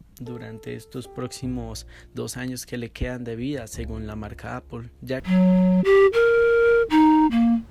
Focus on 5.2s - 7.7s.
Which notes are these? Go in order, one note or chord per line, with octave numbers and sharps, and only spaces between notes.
F#3
G4
A#4
D#4
A#3